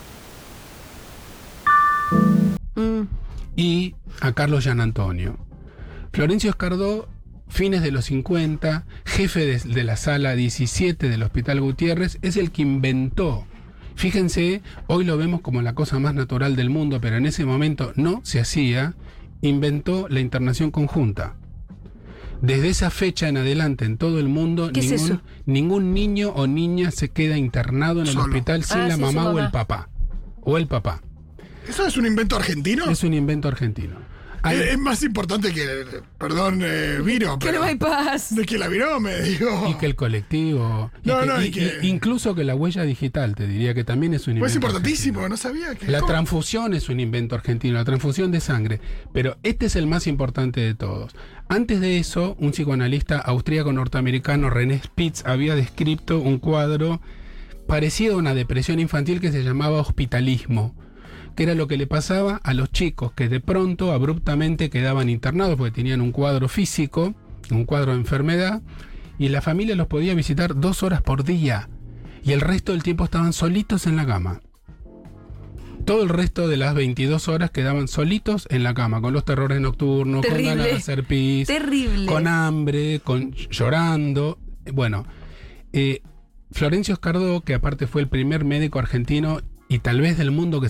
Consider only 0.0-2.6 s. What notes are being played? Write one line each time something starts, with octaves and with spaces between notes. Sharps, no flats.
D6 F#6 A6
E3 G3 A3